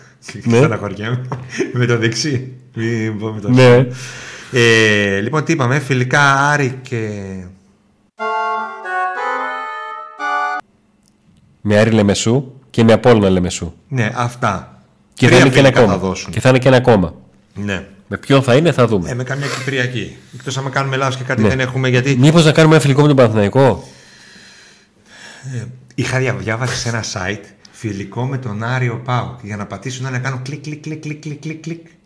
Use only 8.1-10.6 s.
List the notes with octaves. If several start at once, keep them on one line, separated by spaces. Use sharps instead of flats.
A3 F5
G4
F#4 C#5
C4 G#4 A4 B4
A4 D#5
D4 G#4 F#5 D6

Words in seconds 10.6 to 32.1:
Με Άρη Λεμεσού και με Απόλλωνα Λεμεσού. Ναι, αυτά. Και θα Τρία είναι και ένα φιλικά θα κόμμα. δώσουν. Και θα είναι και ένα κόμμα. Ναι. Με ποιον θα είναι θα δούμε. Ε, με καμιά Κυπριακή. Εκτός αν κάνουμε λάθος και κάτι Ναι. δεν έχουμε γιατί. Μήπως να κάνουμε ένα φιλικό με τον Παναθηναϊκό; Είχα δια- διάβασει σε ένα site φιλικό με τον Άριο Πάου για να πατήσουν να κάνουν κλικ, κλικ, κλικ, κλικ, κλικ, κλικ, κλικ.